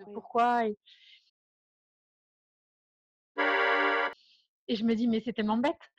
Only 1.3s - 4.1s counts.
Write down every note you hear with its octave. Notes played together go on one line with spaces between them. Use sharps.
D4 G4 A#4 C#5 F5 B5